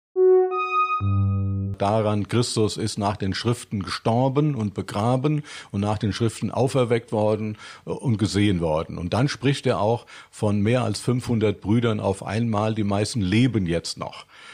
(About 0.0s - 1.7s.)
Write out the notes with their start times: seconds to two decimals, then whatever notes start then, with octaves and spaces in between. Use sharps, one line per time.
0.15 F#4
0.51 D#6
1.00 G2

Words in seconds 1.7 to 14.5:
daran, Christus ist nach den Schriften gestorben und begraben und nach den Schriften auferweckt worden äh, und gesehen worden. Und dann spricht er auch von mehr als 500 Brüdern auf einmal, die meisten leben jetzt noch.